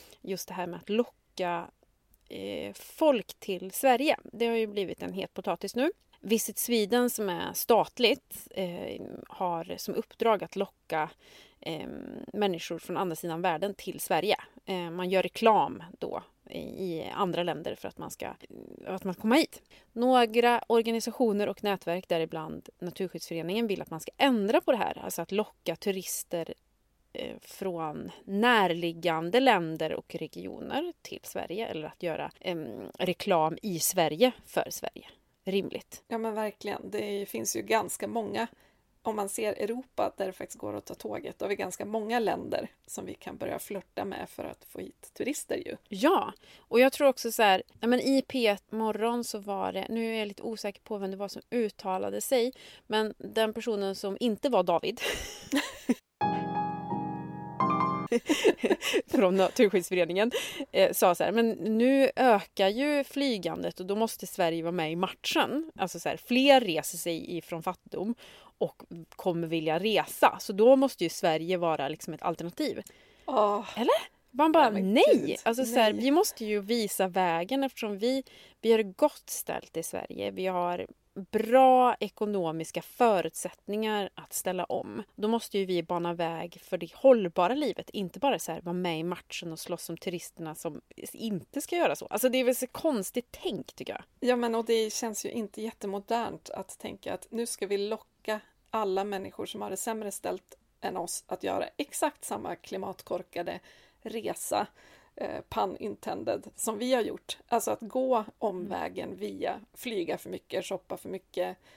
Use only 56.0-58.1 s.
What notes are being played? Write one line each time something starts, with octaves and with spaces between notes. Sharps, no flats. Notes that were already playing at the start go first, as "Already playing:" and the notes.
F2 C3 D#3 G3 G#5
G#5
F2 C3 D#3 G3 A#5
F2 C3 D#3 G3 C6
D6
C6